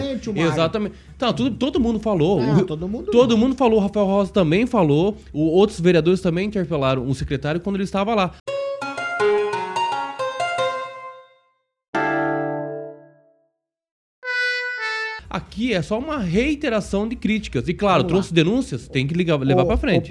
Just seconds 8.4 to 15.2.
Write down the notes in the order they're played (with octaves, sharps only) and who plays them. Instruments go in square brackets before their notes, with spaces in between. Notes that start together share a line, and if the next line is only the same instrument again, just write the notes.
[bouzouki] C#5
C#4
F5
G#3
G#5
F#3
A#5
C#4
C5
F5
C5
[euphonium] D3 [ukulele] E4 [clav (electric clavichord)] G4 F5 A5
[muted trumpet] B4
A4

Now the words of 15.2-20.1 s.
Aqui é só uma reiteração de críticas. E claro, Vamos lá. trouxe denúncias, tem que ligar, levar Ô, pra frente.